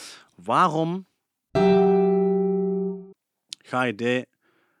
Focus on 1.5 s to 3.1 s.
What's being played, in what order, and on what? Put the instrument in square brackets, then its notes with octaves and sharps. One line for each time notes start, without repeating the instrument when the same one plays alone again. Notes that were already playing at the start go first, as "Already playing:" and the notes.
[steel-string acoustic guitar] F#3 G4 E5